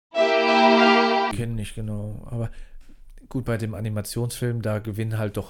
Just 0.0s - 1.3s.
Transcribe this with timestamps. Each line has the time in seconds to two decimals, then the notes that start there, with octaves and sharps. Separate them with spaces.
0.16 A#3 E4 G4 E5
0.47 E5
0.79 F5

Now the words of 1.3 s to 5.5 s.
kenne nicht genau, aber gut, bei dem Animationsfilm, da gewinnen halt doch